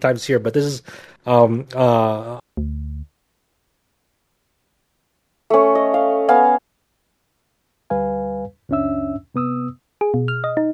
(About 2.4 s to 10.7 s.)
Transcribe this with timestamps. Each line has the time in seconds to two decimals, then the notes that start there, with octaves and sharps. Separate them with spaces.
2.57 D2
5.50 A3 C#4
5.75 D#5
5.94 F5
6.29 B3 F5 G#5
7.90 D2 G3 B4 F5 G#5
8.69 C#2 F#2 C#4 D4 E5 E6
9.34 C3 B3 D#6 E6
10.01 G#4
10.14 B2
10.28 F6
10.44 D#5
10.57 D#4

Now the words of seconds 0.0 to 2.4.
times here, but this is um, uh,